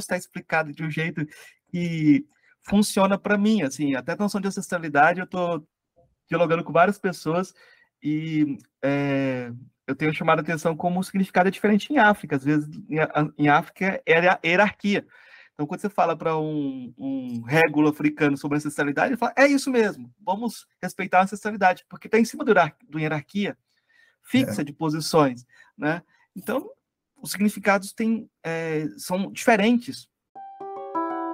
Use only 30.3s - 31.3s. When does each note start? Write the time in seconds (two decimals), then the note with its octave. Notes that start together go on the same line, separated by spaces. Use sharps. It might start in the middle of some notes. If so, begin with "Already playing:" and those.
30.35 G5
30.60 G4
30.76 C#5
30.95 E4
31.10 F#5